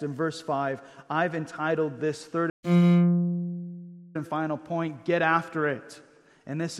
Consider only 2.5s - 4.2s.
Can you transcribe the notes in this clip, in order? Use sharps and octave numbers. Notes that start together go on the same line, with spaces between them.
F3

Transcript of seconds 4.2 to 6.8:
and final point, Get After It. And this